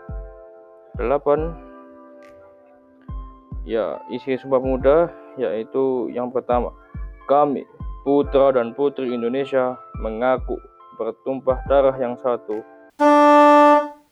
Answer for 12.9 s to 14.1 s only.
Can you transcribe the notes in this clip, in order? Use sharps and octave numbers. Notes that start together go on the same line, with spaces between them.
D4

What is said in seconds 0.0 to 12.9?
8 ya isi sumpah muda yaitu yang pertama kami putra dan putri Indonesia mengaku bertumpah darah yang satu